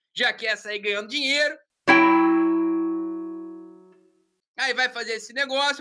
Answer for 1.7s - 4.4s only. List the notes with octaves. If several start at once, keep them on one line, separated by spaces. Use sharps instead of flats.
F#3 E4 G5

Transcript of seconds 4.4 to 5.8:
aí vai fazer esse negócio.